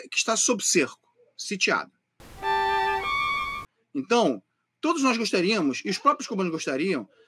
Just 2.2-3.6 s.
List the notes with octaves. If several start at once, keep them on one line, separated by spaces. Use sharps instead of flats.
G4 A5
C#6 D6